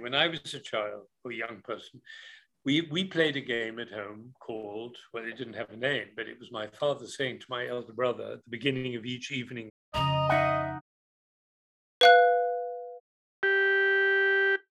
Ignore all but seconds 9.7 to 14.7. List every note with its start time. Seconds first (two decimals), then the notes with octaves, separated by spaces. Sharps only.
9.94 F2 C#3 D#5 A#5
10.29 D#4 E5 F#5
12.01 B4 F5 F#6
13.43 G4